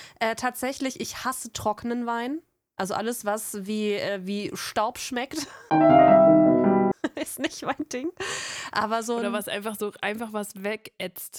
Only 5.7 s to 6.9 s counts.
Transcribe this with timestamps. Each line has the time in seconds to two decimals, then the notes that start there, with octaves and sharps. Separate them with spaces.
5.71 D#3 G5
5.81 E5
5.89 C3 F5
5.99 D#5
6.08 G3 E5
6.27 D#3
6.45 B2
6.64 G3